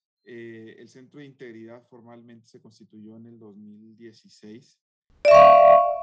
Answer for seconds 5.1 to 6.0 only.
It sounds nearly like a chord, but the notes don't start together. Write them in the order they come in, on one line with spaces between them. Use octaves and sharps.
D5 E5 C#6 F5